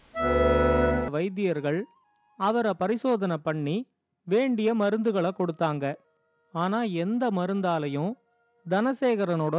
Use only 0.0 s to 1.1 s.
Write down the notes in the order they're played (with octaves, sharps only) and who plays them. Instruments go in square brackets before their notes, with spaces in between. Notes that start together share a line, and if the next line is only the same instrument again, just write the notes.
[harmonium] D2 E5 [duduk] B3